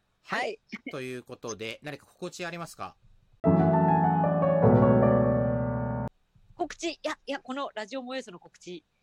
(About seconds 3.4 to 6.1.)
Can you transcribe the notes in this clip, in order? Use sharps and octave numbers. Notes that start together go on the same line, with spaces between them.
F#2 E3 A3 E5
F#5
A5
G#5
F#5
D5
C#5
C#2 B2 F#3 A3 B4
C#5
D5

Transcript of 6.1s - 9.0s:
告知、いや、いや、このラジオもよその告知